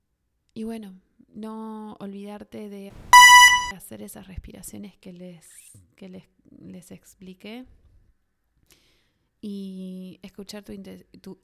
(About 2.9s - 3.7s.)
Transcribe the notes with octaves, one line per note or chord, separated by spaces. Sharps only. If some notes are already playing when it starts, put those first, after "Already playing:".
B5